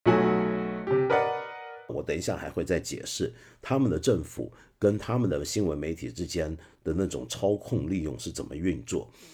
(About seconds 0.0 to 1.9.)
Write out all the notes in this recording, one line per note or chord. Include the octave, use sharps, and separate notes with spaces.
B1 F#3 A3 F#4 F#5 G#5
C3 G4
A#4 B4 D5 D#5 F#5